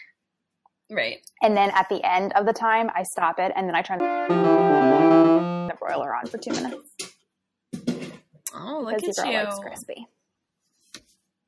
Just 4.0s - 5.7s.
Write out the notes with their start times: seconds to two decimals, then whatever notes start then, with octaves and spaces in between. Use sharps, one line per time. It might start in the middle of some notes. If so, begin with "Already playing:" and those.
Already playing: D4 F4
4.29 F3 E4 G4
4.43 E3
4.57 F3
4.70 D3
4.80 C3
4.91 D3
4.99 E3
5.10 E3
5.24 E3
5.36 F3